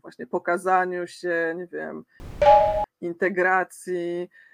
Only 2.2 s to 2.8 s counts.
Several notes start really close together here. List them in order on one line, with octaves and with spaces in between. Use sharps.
D5 G#5 D#5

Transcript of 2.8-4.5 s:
integracji,